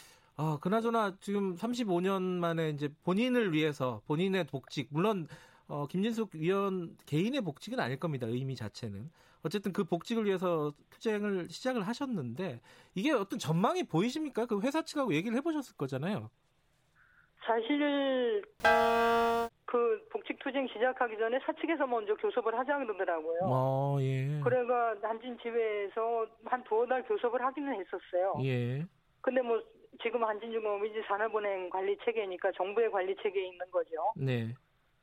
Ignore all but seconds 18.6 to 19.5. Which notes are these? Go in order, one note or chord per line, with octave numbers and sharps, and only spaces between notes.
A#3 E5 G#5 G6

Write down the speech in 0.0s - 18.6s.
아, 그나저나 지금 35년 만에 이제 본인을 위해서 본인의 복직, 물론 어, 김진숙 위원 개인의 복직은 아닐 겁니다. 의미 자체는. 어쨌든 그 복직을 위해서 투쟁을 시작을 하셨는데 이게 어떤 전망이 보이십니까? 그 회사 측하고 얘기를 해보셨을 거잖아요. 사실